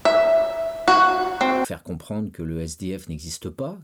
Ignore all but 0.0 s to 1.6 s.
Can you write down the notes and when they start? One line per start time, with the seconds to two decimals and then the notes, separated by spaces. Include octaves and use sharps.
0.05 E5
0.88 F#4
1.41 C4